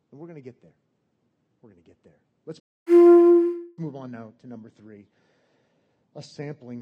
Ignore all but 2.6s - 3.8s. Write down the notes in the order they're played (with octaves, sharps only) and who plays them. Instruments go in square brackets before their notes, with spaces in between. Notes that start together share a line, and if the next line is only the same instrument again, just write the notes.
[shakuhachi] F4